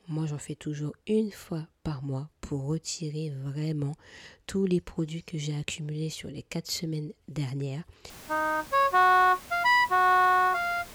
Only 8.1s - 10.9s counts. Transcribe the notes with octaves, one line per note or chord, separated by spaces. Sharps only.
D#4
C#5
F#4
F5
B5
F#4
F5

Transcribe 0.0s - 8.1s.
Moi, j'en fais toujours une fois par mois pour retirer vraiment tous les produits que j'ai accumulés sur les 4 semaines dernières